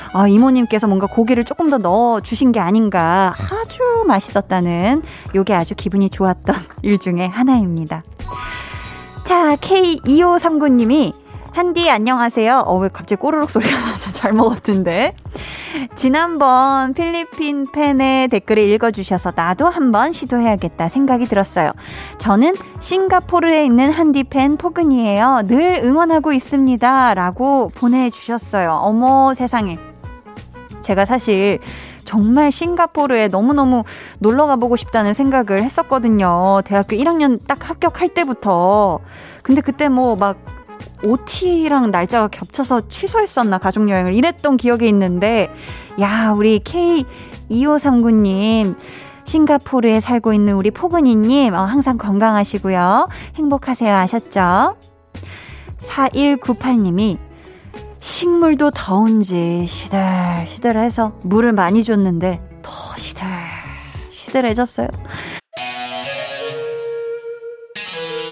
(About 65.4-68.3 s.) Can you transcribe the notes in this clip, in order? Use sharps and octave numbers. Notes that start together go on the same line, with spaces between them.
E5
B2 F#5
F#5
E5
C#3 C#5
D#5
C#5
A#4
A#4
G#3
F#3
E3 B4
A#4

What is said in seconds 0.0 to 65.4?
아, 이모님께서 뭔가 고기를 조금 더 넣어 주신 게 아닌가 아주 맛있었다는 요게 아주 기분이 좋았던 일 중에 하나입니다. 자, K2539님이 한디 안녕하세요. 어, 왜 갑자기 꼬르륵 소리가 나서 잘 먹었는데. 지난번 필리핀 팬의 댓글을 읽어주셔서 나도 한번 시도해야겠다 생각이 들었어요. 저는 싱가포르에 있는 한디 팬 포근이에요. 늘 응원하고 있습니다. 라고 보내주셨어요. 어머 세상에. 제가 사실 정말 싱가포르에 너무너무 놀러 가보고 싶다는 생각을 했었거든요. 대학교 1학년 딱 합격할 때부터. 근데 그때 뭐 막 OT랑 날짜가 겹쳐서 취소했었나, 가족여행을. 이랬던 기억이 있는데, 야, 우리 K2539님. 싱가포르에 살고 있는 우리 포근이님, 어, 항상 건강하시고요. 행복하세요. 아셨죠? 4198님이 식물도 더운지 시들시들해서 물을 많이 줬는데 더 시들 시들해졌어요.